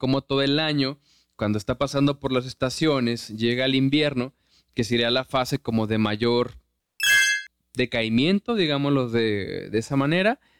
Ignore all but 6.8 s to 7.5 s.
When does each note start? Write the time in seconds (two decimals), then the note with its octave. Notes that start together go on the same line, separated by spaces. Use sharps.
7.00 E7
7.03 G#6
7.06 G6
7.10 C7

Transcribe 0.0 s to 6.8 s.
Cómo todo el año, cuando está pasando por las estaciones, llega el invierno, que sería la fase como de mayor